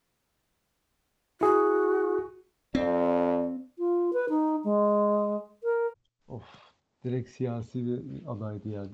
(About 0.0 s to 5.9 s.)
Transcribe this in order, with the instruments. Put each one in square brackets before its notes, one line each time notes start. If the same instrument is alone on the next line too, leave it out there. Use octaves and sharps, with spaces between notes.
[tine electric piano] E4 G#4 [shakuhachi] F#4
[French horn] F2 [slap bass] C4 [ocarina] D5
[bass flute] F4
B4
D#4
G#3
A#4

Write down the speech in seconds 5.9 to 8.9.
Of. Direkt siyasi bir adaydı ya.